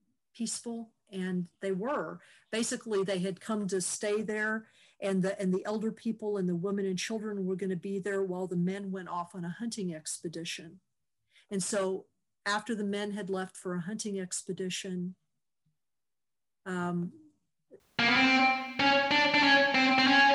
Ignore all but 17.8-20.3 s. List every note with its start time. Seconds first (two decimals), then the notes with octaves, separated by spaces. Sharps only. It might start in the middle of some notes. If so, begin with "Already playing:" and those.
17.99 A#3
18.08 B3
18.16 C4
18.80 C#4
19.11 D4
19.34 D4
19.43 C#4
19.75 C4
19.99 C4
20.07 C#4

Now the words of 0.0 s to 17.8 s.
peaceful and they were basically they had come to stay there and the and the elder people and the women and children were going to be there while the men went off on a hunting expedition and so after the men had left for a hunting expedition um,